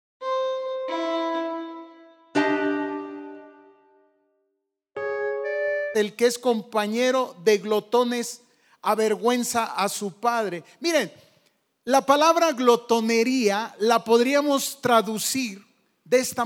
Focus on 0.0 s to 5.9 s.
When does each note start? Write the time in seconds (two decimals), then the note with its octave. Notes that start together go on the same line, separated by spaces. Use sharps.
0.22 C5
0.88 E4
2.35 D4 G4 D#5 A5
4.97 G#4 C#5
5.44 D5